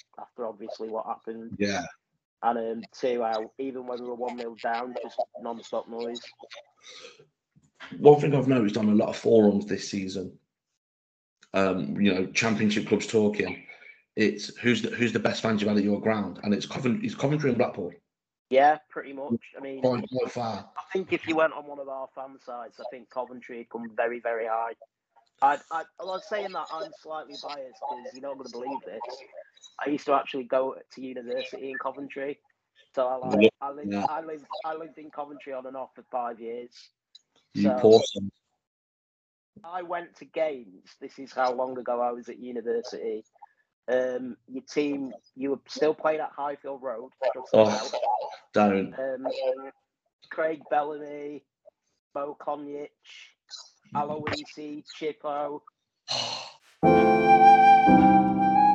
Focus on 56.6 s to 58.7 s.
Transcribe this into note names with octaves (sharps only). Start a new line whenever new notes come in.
E3 A3 C4 F4 G5
C3 E3 G3 C4 D#4
G5
G#5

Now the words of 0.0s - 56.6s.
after obviously what happened. Yeah. And um, two, how even when we were 1 0 down, just non stop noise one thing I've noticed on a lot of forums this season, um, you know, championship clubs talking, it's who's the who's the best fans you've had at your ground, and it's Coventry, it's Coventry and Blackpool. Yeah, pretty much. I mean, by far. I think if you went on one of our fan sites, I think Coventry would come very, very high. I, I, I was saying that I'm slightly biased because you're not going to believe this. I used to actually go to university in Coventry, so I like I lived yeah. I lived I lived in Coventry on and off for five years. So, son. I went to games. This is how long ago I was at university. Um, your team, you were still playing at Highfield Road. Oh, don't. Um, Craig Bellamy, Mo Konjic, Aloisi, Chippo.